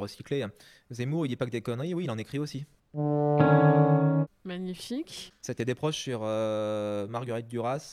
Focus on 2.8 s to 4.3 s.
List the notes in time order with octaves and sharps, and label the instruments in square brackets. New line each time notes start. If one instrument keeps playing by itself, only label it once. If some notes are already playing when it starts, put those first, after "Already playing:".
[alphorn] D3
[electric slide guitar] D#3 C#4